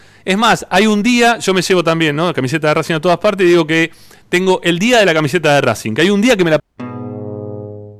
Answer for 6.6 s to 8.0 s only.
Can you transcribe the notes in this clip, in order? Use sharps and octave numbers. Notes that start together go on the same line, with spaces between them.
G#2 B2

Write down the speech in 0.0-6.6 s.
Es más, hay un día, yo me llevo también, ¿no? Camiseta de Racing a todas partes y digo que tengo el día de la camiseta de Racing, que hay un día que me la